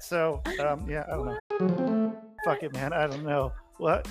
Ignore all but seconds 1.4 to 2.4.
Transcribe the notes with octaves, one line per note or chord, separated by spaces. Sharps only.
G#4
F#3
F3
C4
A3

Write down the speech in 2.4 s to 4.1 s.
Fuck it, man. I don't know. What?